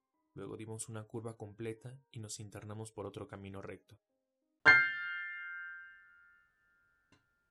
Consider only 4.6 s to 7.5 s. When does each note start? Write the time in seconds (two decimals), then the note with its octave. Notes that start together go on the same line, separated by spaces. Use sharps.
4.66 F6 G6 A6 C7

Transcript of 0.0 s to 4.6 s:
Luego dimos una curva completa y nos internamos por otro camino recto.